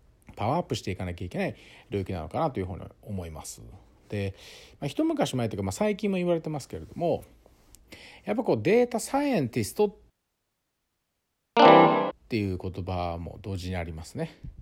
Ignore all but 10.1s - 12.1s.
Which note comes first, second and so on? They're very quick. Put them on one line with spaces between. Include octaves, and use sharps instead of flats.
A#3 D4 C4 E3 G3